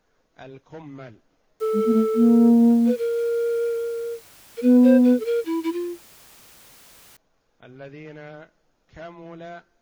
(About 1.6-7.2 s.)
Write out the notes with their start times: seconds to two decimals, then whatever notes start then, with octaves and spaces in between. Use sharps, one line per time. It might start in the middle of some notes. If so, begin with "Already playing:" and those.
Already playing: A4
1.74 G#3
1.86 A#3
1.94 A3
2.15 A#3
2.86 B4
2.98 A#4
4.57 A#4
4.62 B3 B4
4.83 C5
5.04 B4
5.20 A4
5.25 A#4
5.46 E4
5.64 E4
5.73 F4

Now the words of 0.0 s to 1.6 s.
الكمل